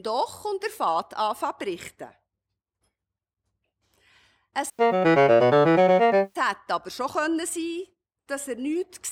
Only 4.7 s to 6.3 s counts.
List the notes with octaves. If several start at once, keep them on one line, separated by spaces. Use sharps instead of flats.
A#3
F#3
E3
C#3
A#2
B2
D3
E3
F#3
F#3
A#3
G3